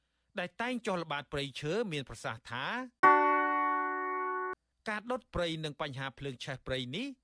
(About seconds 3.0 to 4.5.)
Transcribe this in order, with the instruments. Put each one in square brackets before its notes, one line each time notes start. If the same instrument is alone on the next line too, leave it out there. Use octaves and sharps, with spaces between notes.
[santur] D4 F#4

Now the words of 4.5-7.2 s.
ការដុតព្រៃនិងបញ្ហាភ្លើងឆេះព្រៃនេះ